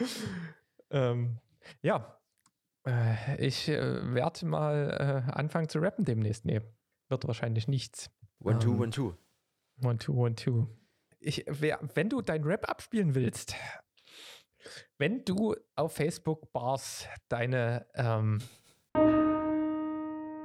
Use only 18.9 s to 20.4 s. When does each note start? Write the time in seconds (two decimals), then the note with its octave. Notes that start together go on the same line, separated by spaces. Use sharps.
18.95 D#4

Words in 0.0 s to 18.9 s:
ähm, ja, äh, ich äh, werde mal äh, anfangen zu rappen demnächst. Nee, wird wahrscheinlich nichts. One, two, one, two. One, two, one, two. Ich, wer, wenn du dein Rap abspielen willst, wenn du auf Facebook Bars deine, ähm,